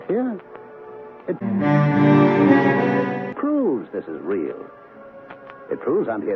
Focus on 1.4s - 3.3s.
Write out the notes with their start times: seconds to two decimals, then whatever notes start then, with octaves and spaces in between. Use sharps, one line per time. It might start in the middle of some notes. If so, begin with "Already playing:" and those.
Already playing: A#2 G3
1.59 D3 D4
1.88 A#2 D3 G3 D4
2.46 C#3 C#4
2.75 B3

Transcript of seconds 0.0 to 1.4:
here. It